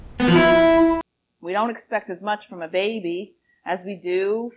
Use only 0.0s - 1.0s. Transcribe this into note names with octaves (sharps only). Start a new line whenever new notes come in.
B3
F3
E4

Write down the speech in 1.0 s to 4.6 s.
We don't expect as much from a baby as we do